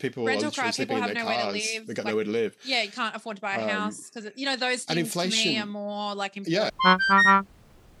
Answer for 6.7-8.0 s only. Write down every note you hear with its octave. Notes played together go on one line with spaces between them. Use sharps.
C6
F#3
G6
G3
A#6
G3